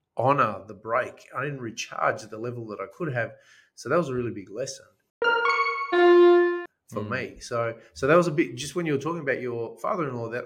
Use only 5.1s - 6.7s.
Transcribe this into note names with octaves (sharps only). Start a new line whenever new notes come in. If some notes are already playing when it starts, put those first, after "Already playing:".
A#4 F6
C#6 C#7
F4